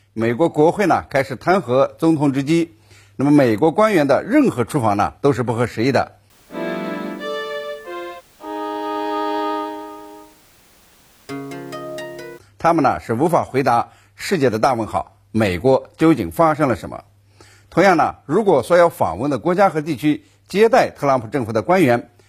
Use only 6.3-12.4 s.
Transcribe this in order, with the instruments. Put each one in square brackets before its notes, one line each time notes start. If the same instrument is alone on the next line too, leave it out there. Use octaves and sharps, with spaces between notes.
[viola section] F3 G3 A3 B3 D4 E4
A4 D5
F4 C5
[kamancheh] D#4 G#4
[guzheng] C#3
F3
D#5
A#5
B4